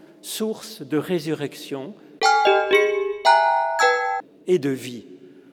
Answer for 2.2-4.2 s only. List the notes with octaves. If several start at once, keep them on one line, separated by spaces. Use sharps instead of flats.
A4 G5 G#5 F6
G4 D#5
G4 G#4 C#7
E5 G5 G#5 A#5 F#6
B4 G5 A5 E6 G#6